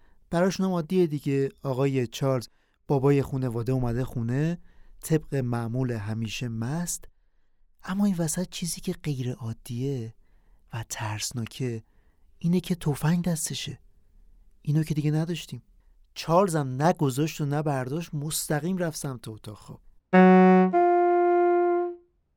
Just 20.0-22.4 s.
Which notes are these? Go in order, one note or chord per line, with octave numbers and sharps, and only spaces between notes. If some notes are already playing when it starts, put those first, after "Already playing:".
F#3
F4